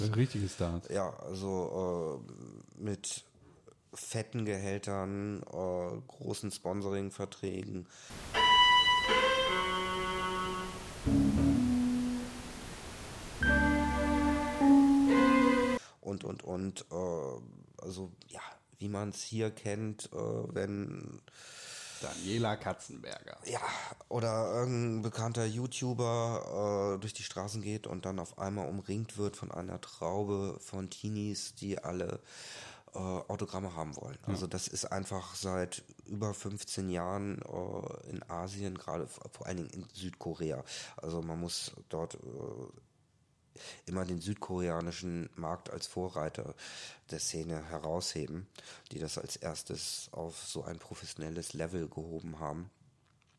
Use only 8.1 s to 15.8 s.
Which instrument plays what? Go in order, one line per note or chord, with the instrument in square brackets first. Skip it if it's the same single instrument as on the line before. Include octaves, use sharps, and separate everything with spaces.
[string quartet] B5
C5
F#3
[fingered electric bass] C#2 G#2 A3 C#4
D#2 A#2 A#3 C#4
B3
[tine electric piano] C#2 G6 [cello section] B3 D4
[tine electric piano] C#4
[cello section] B3 B4 C5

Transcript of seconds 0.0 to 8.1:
Ein richtiges Start. Ja, also äh, mit fetten Gehältern, äh, großen Sponsoring-Verträgen